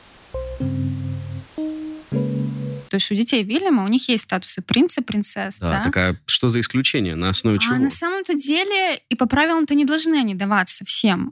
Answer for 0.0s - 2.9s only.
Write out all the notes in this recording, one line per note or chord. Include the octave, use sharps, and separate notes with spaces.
B1 C5
G2 C#3 C4
D#4
C#3 G#3 A#3 C#4 B4